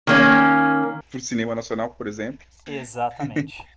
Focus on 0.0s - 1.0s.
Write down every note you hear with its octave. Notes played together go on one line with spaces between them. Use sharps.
D#3 A#3 C#4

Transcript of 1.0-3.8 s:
para o cinema nacional, por exemplo. Exatamente.